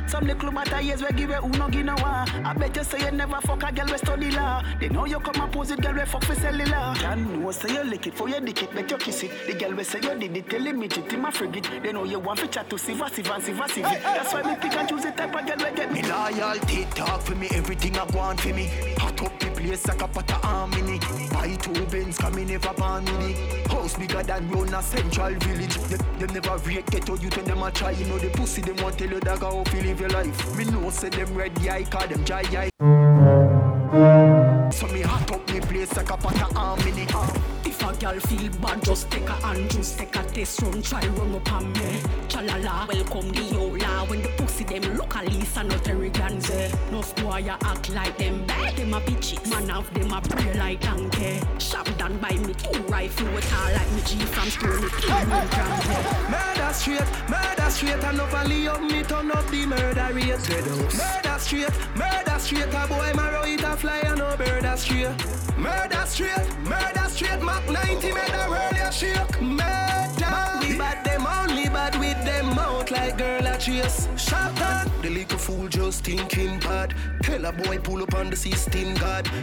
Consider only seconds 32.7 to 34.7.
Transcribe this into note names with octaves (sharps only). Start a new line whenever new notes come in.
D3
G2 C#3
C3
D#3 D#4
C3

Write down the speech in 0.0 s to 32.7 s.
Some little matter years we give it who no give no one. I bet you say you never fuck a girl we study law. They know you come and pose it, girl we fuck for cellular. Can know say you lick it for your dick it, bet you kiss it. The girl we say you did it, tell him it, it him a frigate. They know you want to chat to see vassive and see vassive. That's why me pick and choose the type of girl we get. Me loyalty talk for me, everything I want for me. Hot up the place like a pot of harmony. Buy two bins, come me never born with it. House bigger than round a central village. Them, them never rate get you when them a try. You know the pussy them want tell you that how you live your life. Me know say them red eye, call them dry eye.